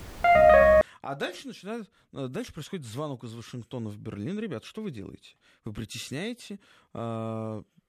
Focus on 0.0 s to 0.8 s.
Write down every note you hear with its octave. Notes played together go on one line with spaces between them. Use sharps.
F5
C2 D#5
D#5
C#5